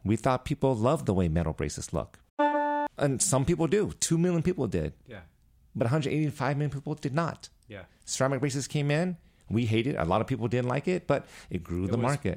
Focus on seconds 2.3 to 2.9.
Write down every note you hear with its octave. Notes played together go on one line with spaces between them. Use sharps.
D4
D4